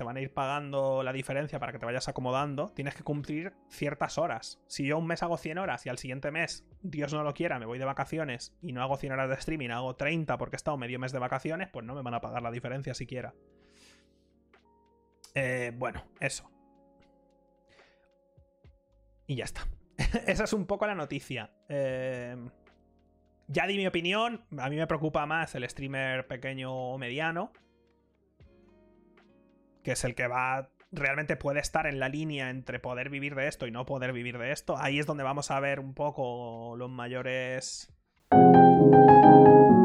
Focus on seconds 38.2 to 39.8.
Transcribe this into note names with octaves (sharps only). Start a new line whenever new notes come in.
C3 F3 G#3 C4 F#5
G5
C#3 E3 G#3 C4 D#4
G5
G#5
C#3 E3 G#3 C4 D#4 G5
G#5
A#2 F#3